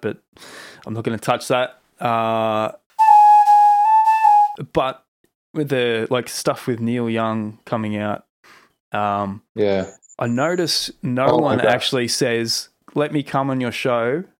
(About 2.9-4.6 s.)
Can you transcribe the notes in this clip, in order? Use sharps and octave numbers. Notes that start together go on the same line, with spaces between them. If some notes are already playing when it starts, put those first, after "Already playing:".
A5
G#5
G#5
A5
A5
G#5